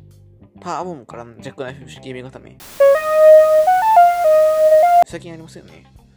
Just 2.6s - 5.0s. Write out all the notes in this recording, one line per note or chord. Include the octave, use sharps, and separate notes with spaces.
C#5
D#5
F#5
A5
F5
D#5
D#5
F5